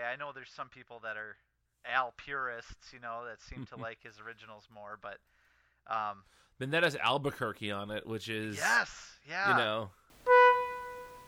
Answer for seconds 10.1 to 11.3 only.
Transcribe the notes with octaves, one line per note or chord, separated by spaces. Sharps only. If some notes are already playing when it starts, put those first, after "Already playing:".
B4